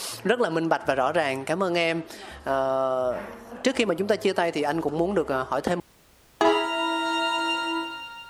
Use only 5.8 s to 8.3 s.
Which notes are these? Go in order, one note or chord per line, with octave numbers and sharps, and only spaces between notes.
E4 G#4 A#5 B5 F6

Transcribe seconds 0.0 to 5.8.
rất là minh bạch và rõ ràng. Cảm ơn em. Uh, trước khi mà chúng ta chia tay thì anh cũng muốn được uh, hỏi thêm